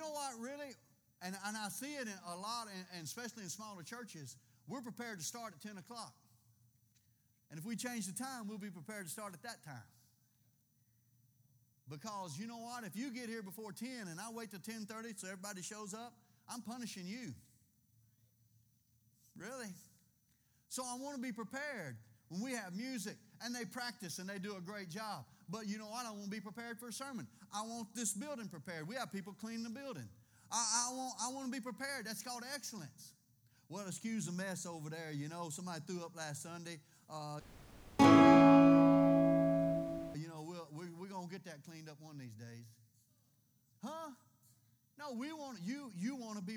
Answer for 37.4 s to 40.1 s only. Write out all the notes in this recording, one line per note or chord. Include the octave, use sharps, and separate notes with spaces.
E3 B3 C#4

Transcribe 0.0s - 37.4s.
know what, really? And, and I see it in a lot, and, and especially in smaller churches, we're prepared to start at 10 o'clock. And if we change the time, we'll be prepared to start at that time. Because you know what? If you get here before 10 and I wait till 10:30 so everybody shows up, I'm punishing you. Really? So I want to be prepared when we have music and they practice and they do a great job. But you know what? I want to be prepared for a sermon. I want this building prepared. We have people cleaning the building. I, I, want, I want to be prepared. That's called excellence. Well, excuse the mess over there. You know, somebody threw up last Sunday. Uh,